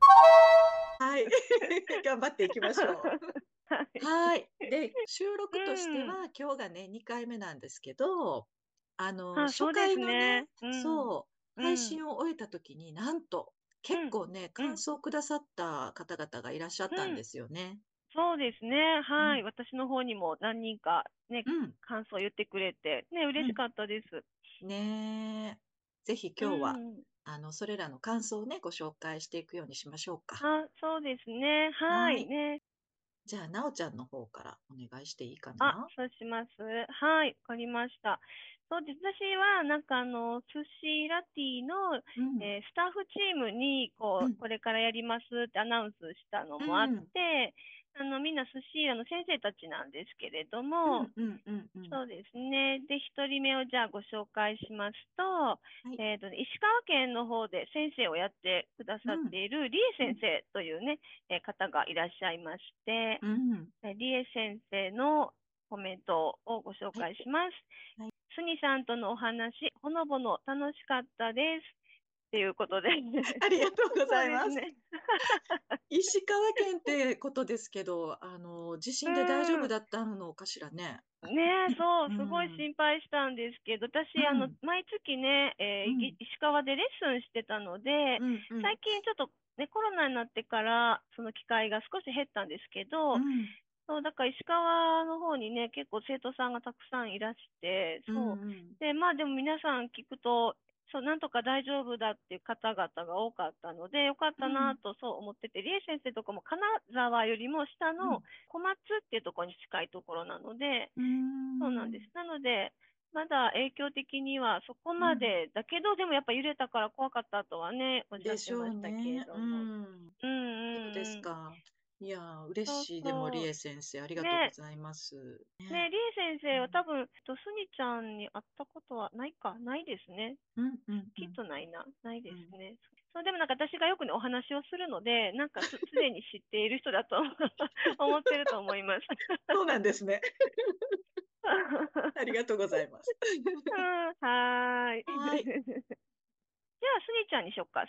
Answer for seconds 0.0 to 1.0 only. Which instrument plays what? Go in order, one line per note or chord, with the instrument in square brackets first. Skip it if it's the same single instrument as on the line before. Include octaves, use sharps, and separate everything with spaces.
[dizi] C#6
G5
A#5
E5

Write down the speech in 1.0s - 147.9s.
はい。頑張っていきましょう。はい。はい。で、 収録としては、今日がね、2回目なんですけど、あの、あ、初回のね、ね。うん。そう、うん配信を終えた時になんと、結構ね、感想をくださった方々がいらっしゃったんですよね。そうですね。はい。うん私の方にも何人かね、うん。感想を言ってくれて、ね、嬉しかったです。ねえ。ぜひ今日は、うんあの、それらの感想をね、ご紹介していくようにしましょうか。あ、そうですね。ははいい。ね。じゃあ、なおちゃんの方からお願いしていいかあな。、そうします。はい。わかりました。そう。私は、なんかあの、寿司ラティの、うん。えースタッフチームに、こうんう、これからやりますってアナウンスしたのもあって、あの、みんな寿司屋の先生たちなんですけれども、うんうんうんうん。そうですね。で、一人目をじゃあご紹介しますと、いえっとね、石川県の方で先生をやってくださっている、リエ先生というね、えー方がいらっしゃいまして、うん。え先生のコメントをご紹介します。はいスニさんとのお話、ほのぼの楽しかったです。っていうことで。ありがとうございます。すね。石川県ってことですけど、あの、地震で大丈夫だったのかしらね。ねえ、そうう、んすごい心配したんですけど、私、うんあの、毎月ね、えーうんい石川でレッスンしてたので、うんうん最近ちょっとね、コロナになってから、その機会が少し減ったんですけど、うんそう、だから石川の方にね、結構生徒さんがたくさんいらして、そう。うんうんで、まあでも皆さん聞くと、そう、なんとか大丈夫だっていう方々が多かったので、よかったなとそう思ってて、理恵先生とかも金沢よりも下うんの小松っていうところに近いところなので、うんそうなんです。なので、まだ影響的にはそこまでだけど、でもやっぱ揺れたから怖かったとはね、おっしゃってでしょうましたけれね。うども。ん。うんうんそうですか。いやー、嬉しい。でも、りえ先生、ありがとうねございます。ね、りえ先生うんは多分、とすにちゃんに会ったことはないか、ないですね。うんうんきっとないな。ないですうんね。そう、でもなんか私がよくね、お話をするので、なんかす、すでに知っている人だと思ってると思います。そうなんですね。ありがとうございます。うんはーい。はいじゃあ、スギちゃんにしよっか。